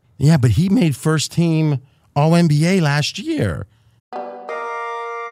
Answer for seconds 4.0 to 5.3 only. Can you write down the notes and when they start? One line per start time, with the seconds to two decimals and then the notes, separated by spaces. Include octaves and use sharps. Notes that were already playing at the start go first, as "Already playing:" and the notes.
4.13 G3 B3
4.49 A#4 D#5 F5 A#5 D6